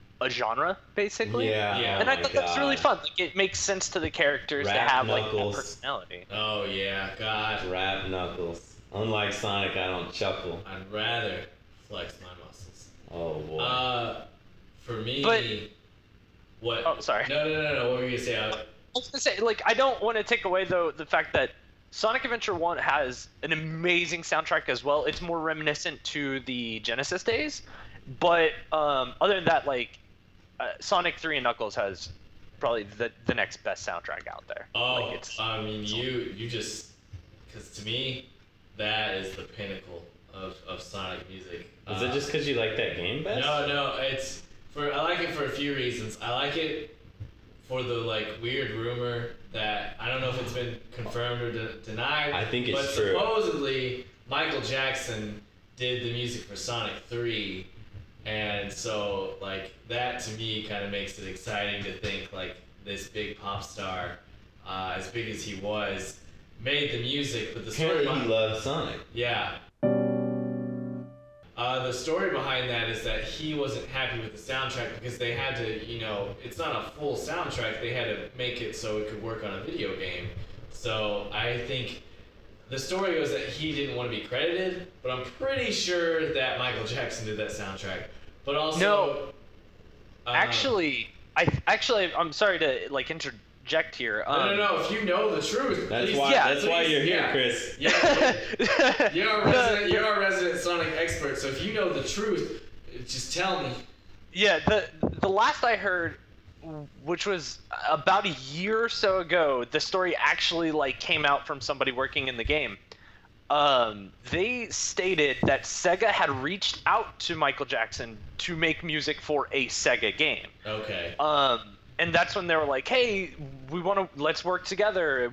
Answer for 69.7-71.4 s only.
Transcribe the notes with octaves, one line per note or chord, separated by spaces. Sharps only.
B2 G3 C#4 D5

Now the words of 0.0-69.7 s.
a genre basically. Yeah. Yeah. And I my thought that's really fun. Like it makes sense to the characters to Rap have like that personality. Oh yeah, God. Rap Knuckles. Unlike Sonic, I don't chuckle. I'd rather flex my muscles. Oh boy. Uh, for me, But- what? Oh, sorry. No, no, no, no. What were you gonna say? I, I was gonna say, like, I don't want to take away though the fact that Sonic Adventure One has an amazing soundtrack as well. It's more reminiscent to the Genesis days, but um, other than that, like, uh, Sonic Three and Knuckles has probably the the next best soundtrack out there. oh, like, it's I mean, you you just because to me, that is the pinnacle of, of Sonic music. Is Uh, it just because you like that game best? No, no. It's for I like it for a few reasons. I like it for the like weird rumor that I don't know if it's been confirmed or de- denied. I think it's but true. supposedly Michael Jackson did the music for Sonic Three, and so like that to me kind of makes it exciting to think like this big pop star, uh, as big as he was, made the music, but the story behind he loves Sonic. yeah.